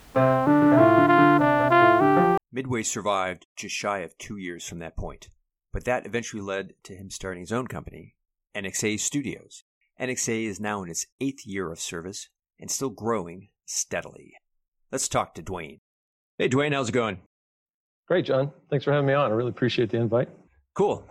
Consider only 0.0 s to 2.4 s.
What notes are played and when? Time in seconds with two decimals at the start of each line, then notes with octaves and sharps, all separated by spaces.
0.15 C3 C4
0.47 D3 D4
0.62 D3
0.71 C3
0.78 A2 F4
0.98 D3
1.08 F4
1.18 D3
1.39 C3 D4
1.59 C3
1.70 F4
1.80 A2
2.01 D3 G4
2.16 F3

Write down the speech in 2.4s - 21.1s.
Midway survived just shy of two years from that point, but that eventually led to him starting his own company, NXA Studios. NXA is now in its eighth year of service and still growing steadily. Let's talk to Dwayne. Hey, Dwayne, how's it going? Great, John. Thanks for having me on. I really appreciate the invite. Cool.